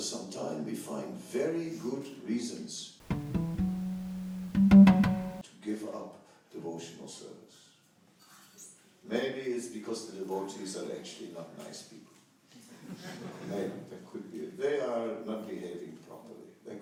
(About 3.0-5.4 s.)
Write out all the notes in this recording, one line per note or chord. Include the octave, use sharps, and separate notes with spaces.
D3
E3
F#3
G3
G3
F#3
F#3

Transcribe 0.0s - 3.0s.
some time we find very good reasons